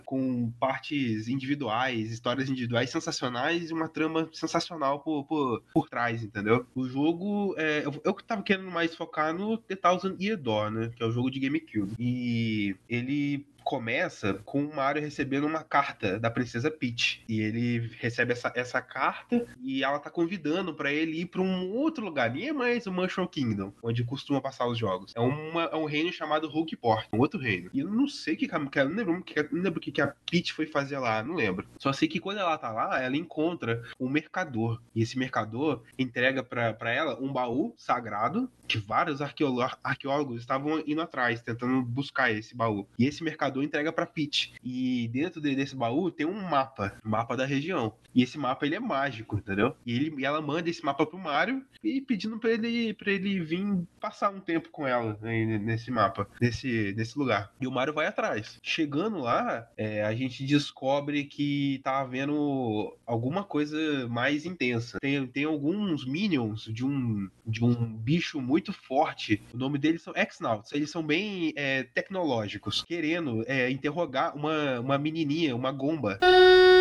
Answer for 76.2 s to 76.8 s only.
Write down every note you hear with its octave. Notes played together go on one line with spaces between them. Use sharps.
F#4